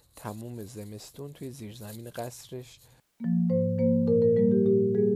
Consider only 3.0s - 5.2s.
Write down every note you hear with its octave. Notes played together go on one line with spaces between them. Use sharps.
F3 A#3
G#2 C5
F3 A#3 C5
A#2 A#4
A#4
G3 A#3 A#4
G4
A#2 G4
G3 A#3 G#4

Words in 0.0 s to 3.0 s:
تموم زمستون توی زیرزمین قصرش